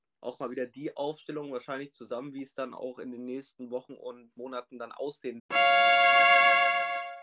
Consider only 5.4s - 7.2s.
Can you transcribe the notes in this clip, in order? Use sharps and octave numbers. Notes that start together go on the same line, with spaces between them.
C#5 F5